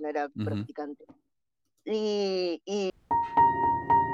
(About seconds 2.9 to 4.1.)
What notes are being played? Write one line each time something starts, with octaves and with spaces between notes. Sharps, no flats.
A#5
A#5
A#5
A#5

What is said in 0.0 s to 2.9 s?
No era practicante. Y,